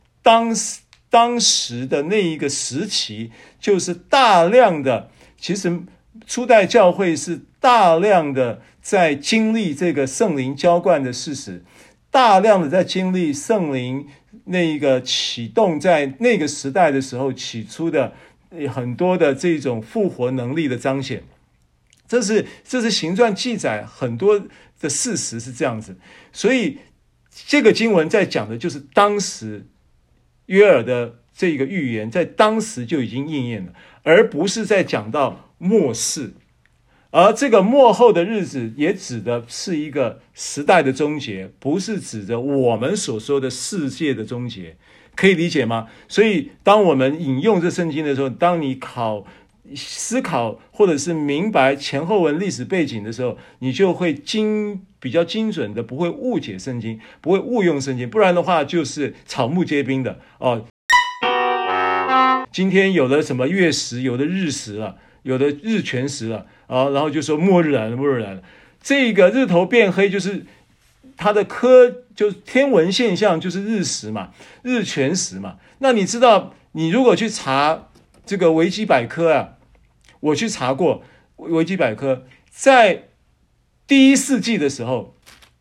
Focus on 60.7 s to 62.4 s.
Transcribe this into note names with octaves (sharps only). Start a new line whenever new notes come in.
B5 A#6
B3 F#4 G4 A#4
F#2
C4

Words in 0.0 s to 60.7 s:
当时当时的那一个时期，就是大量的，其实初代教会是大量的在经历这个圣灵浇灌的事实，大量的在经历圣灵。那一个启动在那个时代的时候起初的很多的这种复活能力的彰显，这是这是行传记载很多的事实是这样子，所以这个经文在讲的就是当时约尔的这个预言在当时就已经应验了，而不是在讲到末世。而这个末后的日子，也指的是一个时代的终结，不是指着我们所说的世界的终结，可以理解吗？所以，当我们引用这圣经的时候，当你考思考或者是明白前后文历史背景的时候，你就会精比较精准的，不会误解圣经，不会误用圣经。不然的话，就是草木皆兵的哦。